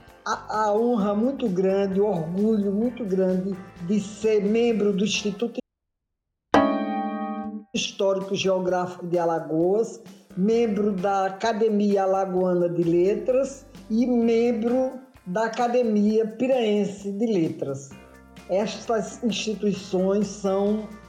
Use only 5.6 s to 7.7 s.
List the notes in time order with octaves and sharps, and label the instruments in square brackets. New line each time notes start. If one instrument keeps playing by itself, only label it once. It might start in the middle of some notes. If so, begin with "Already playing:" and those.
[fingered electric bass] G#3 A3 D4 [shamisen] C#4 E4 [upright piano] D#5 G5 C#6